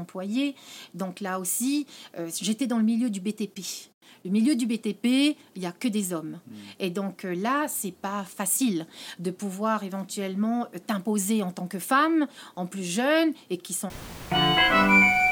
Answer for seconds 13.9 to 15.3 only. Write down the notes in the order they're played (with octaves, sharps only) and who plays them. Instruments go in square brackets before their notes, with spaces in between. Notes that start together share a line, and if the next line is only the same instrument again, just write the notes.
[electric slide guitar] D3 F3 [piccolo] F#5
[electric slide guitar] E4 C5
[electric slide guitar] G3 B3 D4 [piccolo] E5
[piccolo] D7
[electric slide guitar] F#5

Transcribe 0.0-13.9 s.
employés, donc là aussi, j'étais dans le milieu du BTP. Le milieu du BTP, il n'y a que des hommes. Hmm. Et donc euh, là, c'est pas facile de pouvoir éventuellement euh, t'imposer en tant que femme, en plus jeune et qui sont